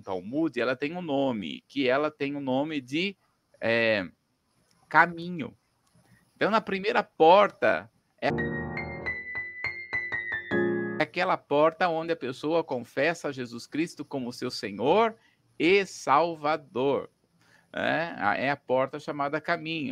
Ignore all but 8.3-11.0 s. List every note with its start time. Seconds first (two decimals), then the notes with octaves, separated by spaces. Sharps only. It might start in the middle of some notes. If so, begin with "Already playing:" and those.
Already playing: E1 D#2 D3 F3 A#3
8.38 A#6
8.77 C7
9.06 B6
9.35 B6
9.64 C7
9.93 B6
10.12 A#6
10.32 A6
10.51 A#2 F3 G#3 C#4 G#6